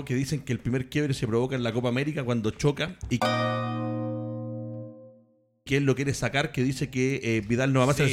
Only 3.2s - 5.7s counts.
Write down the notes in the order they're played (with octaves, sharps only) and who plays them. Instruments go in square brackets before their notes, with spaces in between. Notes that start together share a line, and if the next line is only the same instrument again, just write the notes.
[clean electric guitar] A#2 [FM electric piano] D#4 C5 [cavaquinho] D#5 D6 [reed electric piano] F#5